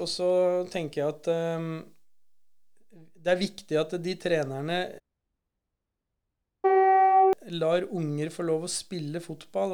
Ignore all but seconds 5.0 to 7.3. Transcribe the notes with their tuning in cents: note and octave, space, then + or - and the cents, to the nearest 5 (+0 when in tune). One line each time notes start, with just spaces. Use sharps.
G4 -45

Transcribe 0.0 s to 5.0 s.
og så tenker jeg at um, det er viktig at de trenerne